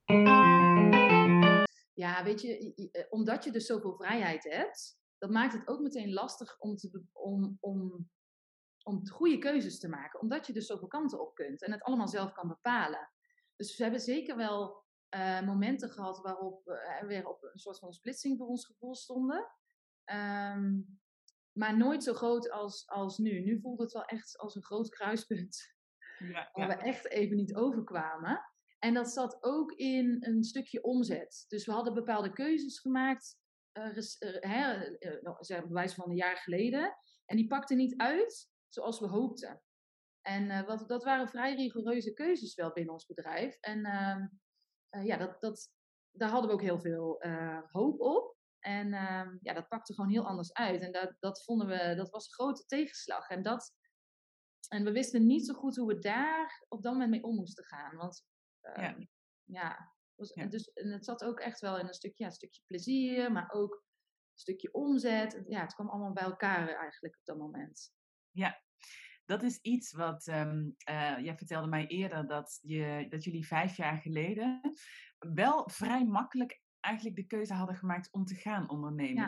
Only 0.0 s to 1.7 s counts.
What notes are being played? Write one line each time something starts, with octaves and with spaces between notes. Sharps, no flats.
G#3
C4 C5
F3
F3
G#3
C4 B4
F3 A4
F3
G#3 D5